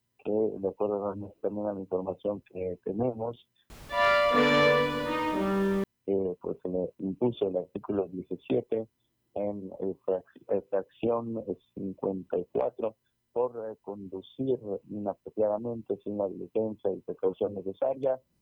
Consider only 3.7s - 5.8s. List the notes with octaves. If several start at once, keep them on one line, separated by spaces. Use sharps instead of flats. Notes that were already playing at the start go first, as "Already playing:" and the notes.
D5 F5 B5
D3 A#3 B3 B4 D5
B4
D#4
G3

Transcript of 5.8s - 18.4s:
eh, pues se le impuso el artículo 17 en fracción 54 por eh, conducir inapropiadamente sin la diligencia y precaución necesaria